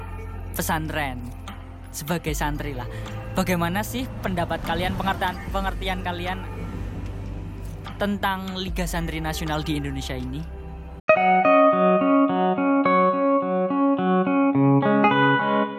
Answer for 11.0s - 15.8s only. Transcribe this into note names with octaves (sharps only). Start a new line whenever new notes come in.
D#5
F#3 F#5
C#4 D#5
F#3
C#4
F#3
C#4
F#3 C#5
C#4
F#3
C#4
F#3
C#4
C#3
G#3 C#4
G#4
C#3 B4
G#3 C#4